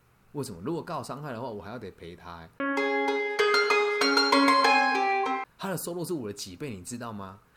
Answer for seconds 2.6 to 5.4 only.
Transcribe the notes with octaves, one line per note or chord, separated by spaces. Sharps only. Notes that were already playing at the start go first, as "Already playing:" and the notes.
Already playing: C#4
G#4
G#4
G#4 G6
F6
G#4 D#6
C#4 F6
F6
C#4 C6
C6
C4 G#5
G4
C4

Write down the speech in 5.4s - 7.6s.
他的收入是我的几倍，你知道吗？